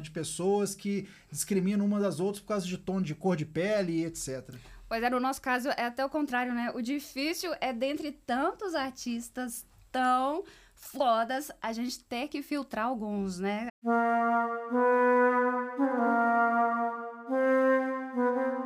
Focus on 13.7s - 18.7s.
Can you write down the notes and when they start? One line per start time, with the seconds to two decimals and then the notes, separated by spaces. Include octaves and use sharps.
13.84 A#3
14.70 B3
15.77 C#4
15.85 C4
15.92 B3
15.98 A#3
17.28 C4
18.13 B3
18.35 C4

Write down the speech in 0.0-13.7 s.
De pessoas que discriminam uma das outras por causa de tom de cor de pele e etc. Pois é, no nosso caso é até o contrário, né? O difícil é dentre tantos artistas tão fodas, a gente ter que filtrar alguns, né?